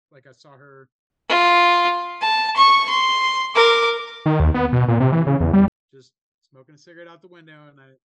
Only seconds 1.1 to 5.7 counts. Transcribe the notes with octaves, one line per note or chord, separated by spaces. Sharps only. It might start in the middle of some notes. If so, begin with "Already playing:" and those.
F4
A5
C#6
C6
A#4 D6
D#3
D#2
B3
B2
A#2
C3
E3
C#3
E2
G3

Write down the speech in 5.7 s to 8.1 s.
just smoking a cigarette out the window, and I